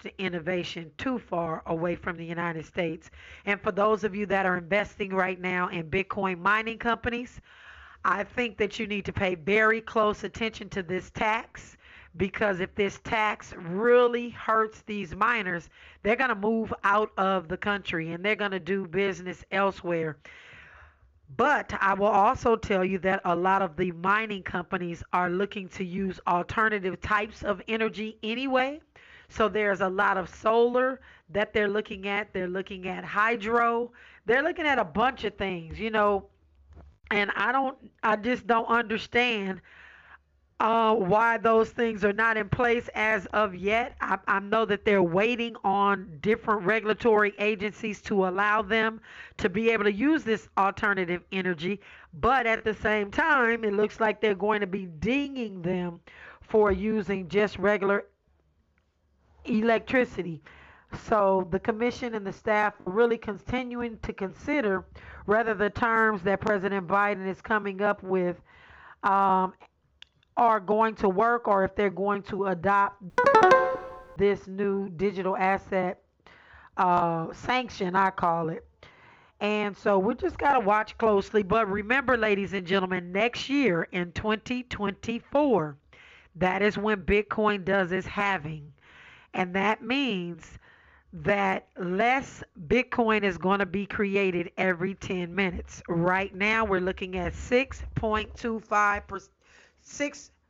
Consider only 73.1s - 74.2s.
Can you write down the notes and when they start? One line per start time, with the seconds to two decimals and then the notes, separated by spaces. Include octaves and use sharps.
73.18 B4
73.26 C#5
73.35 A4
73.43 F#4
73.51 C5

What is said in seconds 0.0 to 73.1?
the innovation too far away from the United States. And for those of you that are investing right now in Bitcoin mining companies, I think that you need to pay very close attention to this tax because if this tax really hurts these miners, they're going to move out of the country and they're going to do business elsewhere. But I will also tell you that a lot of the mining companies are looking to use alternative types of energy anyway. So there's a lot of solar that they're looking at. They're looking at hydro. They're looking at a bunch of things, you know. And I don't, I just don't understand uh, why those things are not in place as of yet. I, I, know that they're waiting on different regulatory agencies to allow them to be able to use this alternative energy, but at the same time, it looks like they're going to be dinging them for using just regular electricity. So the commission and the staff are really continuing to consider whether the terms that President Biden is coming up with um, are going to work or if they're going to adopt